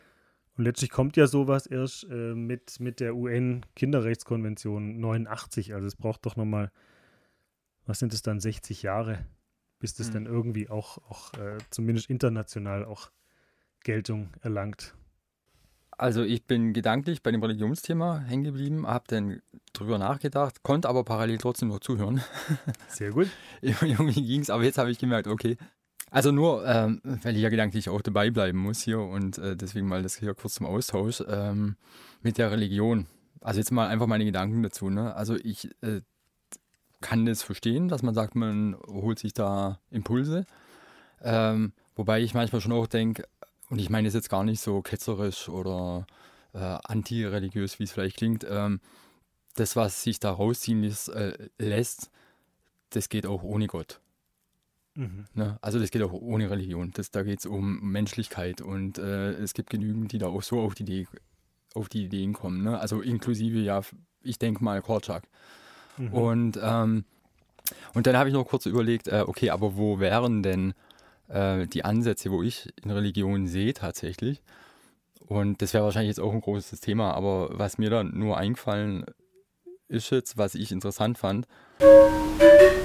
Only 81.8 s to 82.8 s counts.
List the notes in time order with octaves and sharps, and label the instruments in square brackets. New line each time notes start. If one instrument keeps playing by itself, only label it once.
[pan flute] D#4 [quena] C#5
[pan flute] E4 [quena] D5
[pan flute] F#4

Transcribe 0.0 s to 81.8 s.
Und letztlich kommt ja sowas erst äh, mit, mit der UN-Kinderrechtskonvention 89. Also es braucht doch nochmal, was sind es dann, 60 Jahre, bis das mhm. dann irgendwie auch, auch äh, zumindest international auch Geltung erlangt. Also ich bin gedanklich bei dem Religionsthema hängen geblieben, habe dann drüber nachgedacht, konnte aber parallel trotzdem noch zuhören. Sehr gut. Irgendwie ging es, aber jetzt habe ich gemerkt, okay. Also nur, ähm, weil ich ja gedanklich auch dabei bleiben muss hier und äh, deswegen mal das hier kurz zum Austausch ähm, mit der Religion. also jetzt mal einfach meine Gedanken dazu. Ne? Also ich äh, kann das verstehen, dass man sagt, man holt sich da Impulse. Ähm, wobei ich manchmal schon auch denke, und ich meine es jetzt gar nicht so ketzerisch oder äh, antireligiös, wie es vielleicht klingt, ähm, das, was sich da rausziehen lässt, äh, lässt, das geht auch ohne Gott. Mhm. Ne? Also das geht auch ohne Religion. Das, da geht es um Menschlichkeit und äh, es gibt genügend, die da auch so auf die, Idee, auf die Ideen kommen. Ne? Also inklusive ja, ich denke mal Korczak. Mhm. Und, ähm, und dann habe ich noch kurz überlegt, äh, okay, aber wo wären denn äh, die Ansätze, wo ich in Religion sehe tatsächlich? Und das wäre wahrscheinlich jetzt auch ein großes Thema, aber was mir da nur eingefallen ist jetzt, was ich interessant fand,